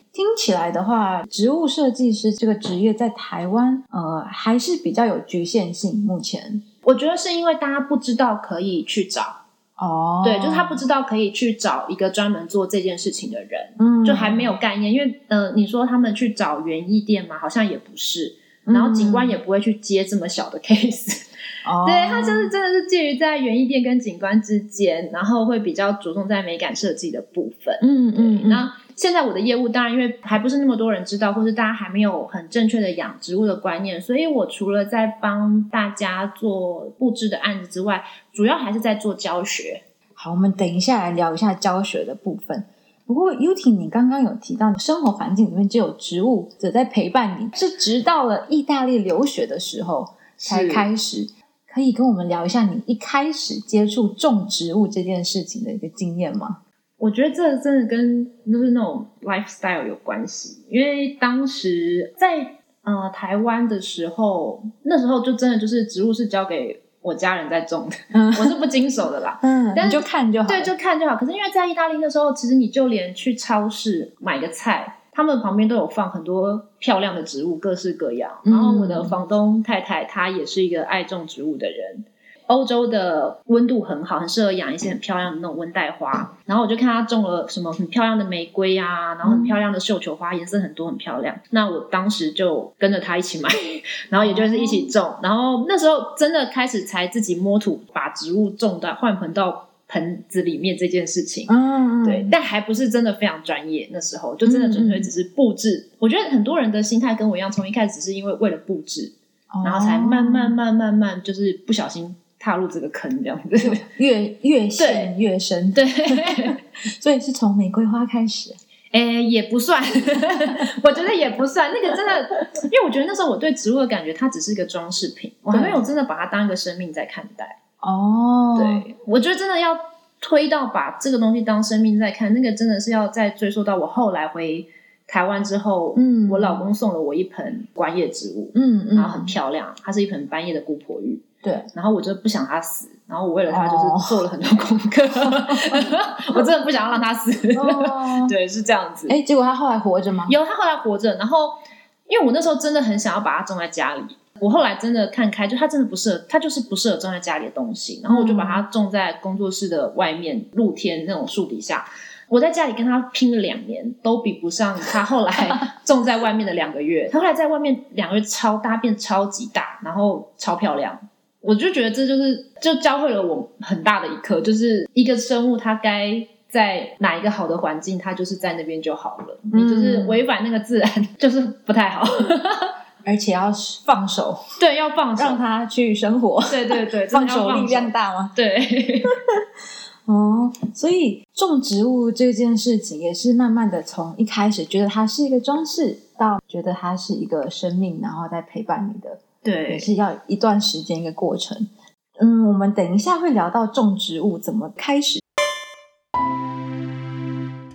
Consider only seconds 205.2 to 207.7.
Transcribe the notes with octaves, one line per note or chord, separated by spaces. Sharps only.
D5 C6 D6
C3 C4 E4 B5